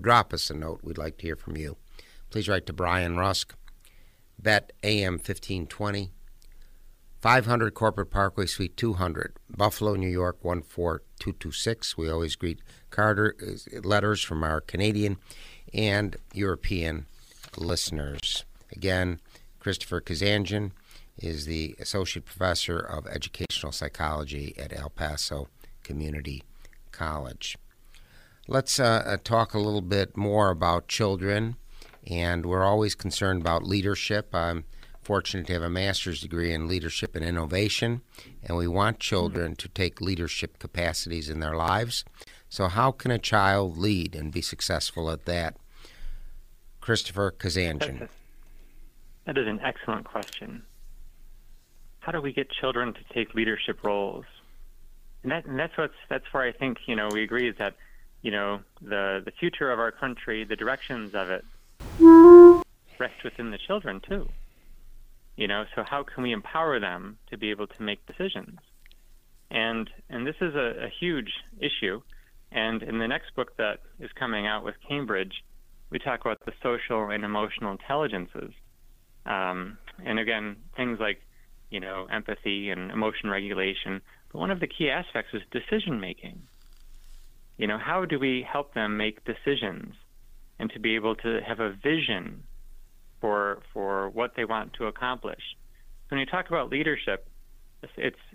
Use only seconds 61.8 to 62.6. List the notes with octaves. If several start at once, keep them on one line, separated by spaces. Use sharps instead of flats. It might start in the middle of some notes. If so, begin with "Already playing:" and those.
E4
F4